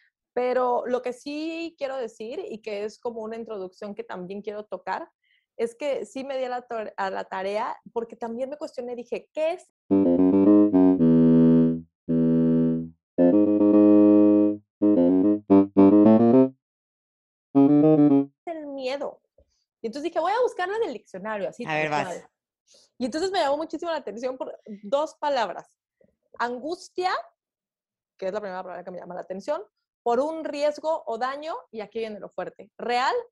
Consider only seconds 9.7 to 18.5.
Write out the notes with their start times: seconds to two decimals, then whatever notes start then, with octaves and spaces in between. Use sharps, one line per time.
9.91 G2
10.05 F2
10.18 F#2
10.32 G2
10.45 G#2
10.73 F#2
10.99 E2
12.09 E2
13.18 F2
13.32 G#2
13.46 G#2
13.59 G#2
13.73 G#2
14.82 G#2
14.96 F2
15.09 F#2
15.23 G#2
15.50 G2
15.77 G2
15.91 G#2
16.05 A2
16.19 A#2
16.33 C3
17.55 C#3
17.68 D3
17.83 D#3
17.97 D3
18.09 C#3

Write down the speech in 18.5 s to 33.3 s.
el miedo? Y entonces dije, voy a buscarlo en el diccionario, así. A ver, vas. Y entonces me llamó muchísimo la atención por dos palabras. Angustia, que es la primera palabra que me llama la atención, por un riesgo o daño, y aquí viene lo fuerte, real